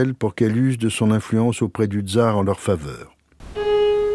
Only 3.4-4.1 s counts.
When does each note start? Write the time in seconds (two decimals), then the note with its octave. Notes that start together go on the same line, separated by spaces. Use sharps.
3.55 G#4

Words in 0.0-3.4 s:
elle pour qu'elle use de son influence auprès du tsar en leur faveur